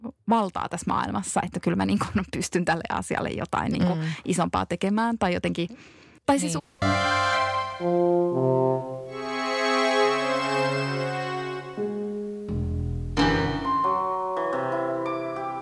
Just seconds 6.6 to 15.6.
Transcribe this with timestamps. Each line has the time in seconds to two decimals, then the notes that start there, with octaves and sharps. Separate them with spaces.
6.82 G2 C5 D5 E5 F5 G5 C6
7.81 F3
8.33 C3
9.05 C4 G#4 E5 C#6
9.95 C#3 C5 E7
10.78 F#4
11.77 G#3 G#4
12.48 E1
13.17 F#2 D3 E3 G4
13.65 C6
13.84 F#3
14.37 E3
14.53 C3
14.72 E4
15.06 D6
15.36 G4